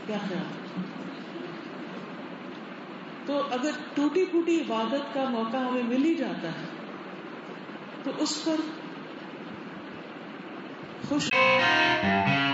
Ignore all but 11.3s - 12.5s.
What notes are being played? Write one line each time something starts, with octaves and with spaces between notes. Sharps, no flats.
B3 C5
D#4 F4
G2
C#3